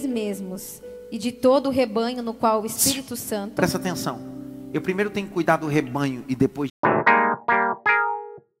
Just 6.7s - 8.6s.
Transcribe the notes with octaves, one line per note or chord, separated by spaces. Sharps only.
G#1 D2 A2 C3 E3
G3 G#3 A#3 D#4
G3 A#3
G#4 A#4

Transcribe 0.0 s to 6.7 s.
mesmos e de todo o rebanho no qual o Espírito Santo. Presta atenção. Eu primeiro tenho que cuidar do rebanho e depois